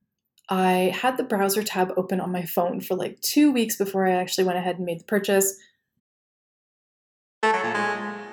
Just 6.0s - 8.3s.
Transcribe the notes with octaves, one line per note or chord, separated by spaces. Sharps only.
A3
F#3
A#2
G#3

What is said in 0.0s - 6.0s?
I had the browser tab open on my phone for like two weeks before I actually went ahead and made the purchase.